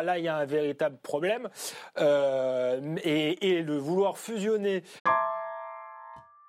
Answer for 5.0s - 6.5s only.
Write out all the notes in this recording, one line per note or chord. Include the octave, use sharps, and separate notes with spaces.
E5 A5 A#5 C6 D6 G#6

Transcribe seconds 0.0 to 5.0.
Là, il y a un véritable problème. Euh, et, et de vouloir fusionner